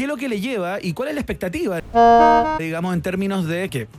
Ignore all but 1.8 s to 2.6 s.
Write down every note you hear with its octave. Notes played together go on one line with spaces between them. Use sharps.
A#3
D#4
D#4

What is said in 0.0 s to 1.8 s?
es lo que le lleva y cuál es la expectativa,